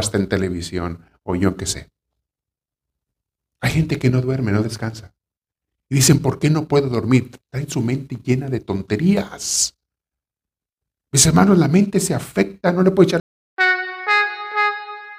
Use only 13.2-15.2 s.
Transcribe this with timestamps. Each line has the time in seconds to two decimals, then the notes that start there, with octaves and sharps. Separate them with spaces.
13.59 F#4
14.07 G#4
14.54 G#4